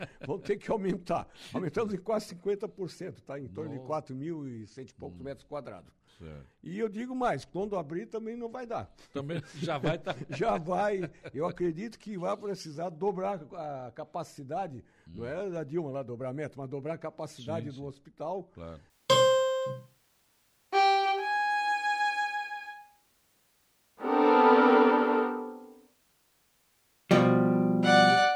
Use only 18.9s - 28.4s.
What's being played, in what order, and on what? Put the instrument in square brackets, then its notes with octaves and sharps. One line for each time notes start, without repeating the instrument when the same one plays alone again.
[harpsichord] C5
[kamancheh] G4
G#5
[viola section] B3 C4 D4 G4 A4 A#4
[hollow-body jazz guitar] B2 F3 G3
[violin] D5 F#5